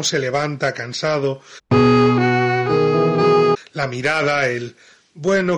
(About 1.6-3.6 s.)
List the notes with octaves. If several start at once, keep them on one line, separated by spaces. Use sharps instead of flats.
B2 G#4
F#4
D#3 G#4
E3
F#3 G#4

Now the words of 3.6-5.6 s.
la mirada, el bueno,